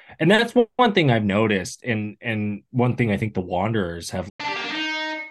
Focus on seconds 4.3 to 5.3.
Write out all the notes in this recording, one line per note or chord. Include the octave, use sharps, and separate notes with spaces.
D4
G4
A#3
D4
D#4